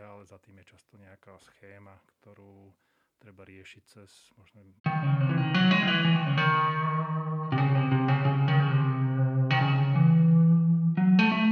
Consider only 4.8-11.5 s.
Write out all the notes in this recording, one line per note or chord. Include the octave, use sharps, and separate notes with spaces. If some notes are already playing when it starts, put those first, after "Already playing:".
D#3
C#3
C3
E3
D#3
F#3
G#3
D#3
E3
E3
D#3
C#3
D#3
C3
C#3
C3
C3
C#3
C#3
D#3
C#3
C3
D#3
C#3
E3
F#3
A3
A3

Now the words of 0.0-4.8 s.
ale za tým je často nejaká schéma, ktorú treba riešiť cez možno